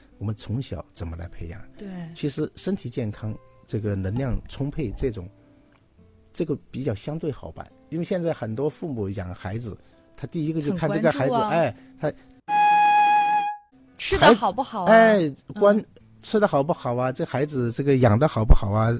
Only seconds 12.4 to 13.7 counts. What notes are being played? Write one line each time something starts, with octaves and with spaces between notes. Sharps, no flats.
G#5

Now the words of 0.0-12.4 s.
我们从小怎么来培养？对，其实身体健康、这个能量充沛这种，这个比较相对好办，因为现在很多父母养孩子，他第一个就看这个孩子，啊哎，他